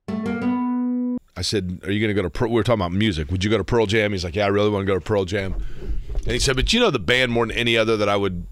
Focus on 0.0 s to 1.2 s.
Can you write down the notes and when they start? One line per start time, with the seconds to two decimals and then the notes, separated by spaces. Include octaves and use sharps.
0.08 A3
0.26 A#3
0.42 B3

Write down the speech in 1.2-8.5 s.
I said, "Are you going to go to?" Pearl? We were talking about music. Would you go to Pearl Jam? He's like, "Yeah, I really want to go to Pearl Jam." And he said, "But you know the band more than any other that I would